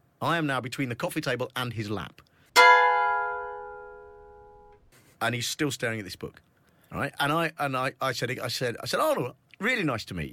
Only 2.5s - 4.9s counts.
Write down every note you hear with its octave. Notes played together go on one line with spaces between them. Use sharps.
G#4 B4 F5 A5